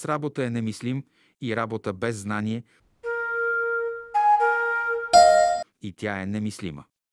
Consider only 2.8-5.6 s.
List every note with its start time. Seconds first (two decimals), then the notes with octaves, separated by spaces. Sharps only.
3.03 A#4
4.14 G#5
4.39 A#4
5.14 D#5 F5